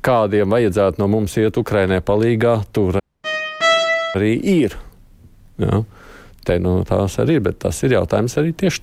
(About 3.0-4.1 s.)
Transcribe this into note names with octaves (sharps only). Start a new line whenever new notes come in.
D#5
E5